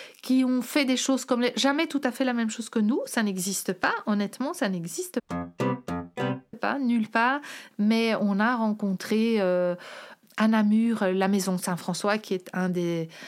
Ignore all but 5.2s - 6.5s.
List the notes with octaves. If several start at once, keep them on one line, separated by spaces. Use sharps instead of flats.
F2
C3 G3 B3
F2
C3 G3 B3